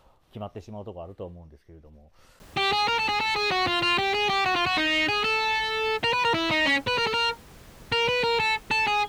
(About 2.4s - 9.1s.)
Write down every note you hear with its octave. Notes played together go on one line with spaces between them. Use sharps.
G4
G#4
A#4
A4
G#4
A4
G#4
F#4
F4
F4
G4
G#4
G4
F#4
F4
F#4
D#4
G#4
A4
A#4
B4
A#4
E4
D#4
C#4
B4
A#4
A4
A#4
A#4
B4
A#4
A4
A4
G#4